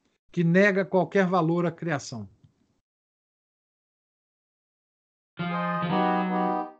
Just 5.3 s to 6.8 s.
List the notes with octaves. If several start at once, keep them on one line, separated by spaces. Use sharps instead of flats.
F3
G#4 C5 D#5
F3
F#3 B3 D#4 G4
B3 D#4 G4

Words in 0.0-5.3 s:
que nega qualquer valor à criação.